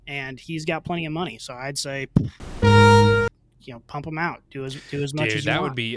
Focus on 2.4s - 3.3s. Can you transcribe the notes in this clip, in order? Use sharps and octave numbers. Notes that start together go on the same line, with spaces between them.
G#2 A#4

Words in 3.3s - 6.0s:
you know pump them out. Do as do as much Dude, as you that want. would be.